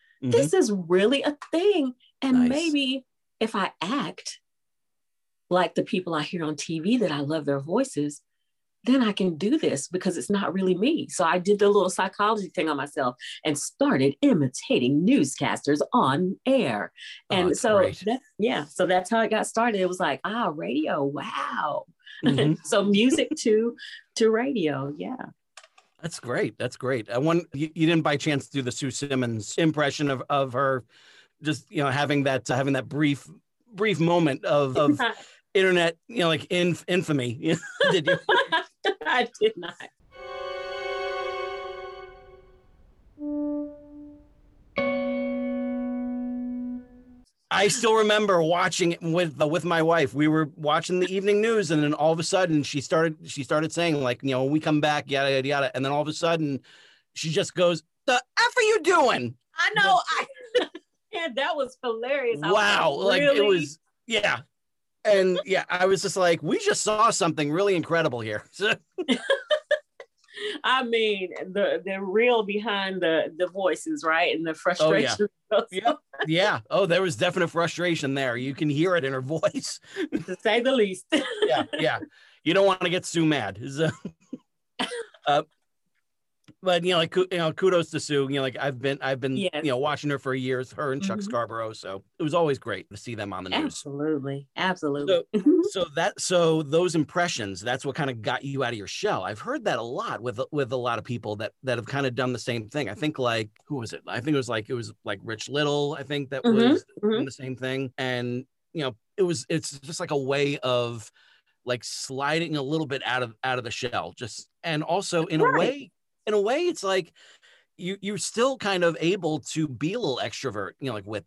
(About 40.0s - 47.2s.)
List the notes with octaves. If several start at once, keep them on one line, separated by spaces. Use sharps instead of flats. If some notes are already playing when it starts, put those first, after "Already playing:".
F#4 G4 C5 C#5 C#6 F#6
D4
B3 C#5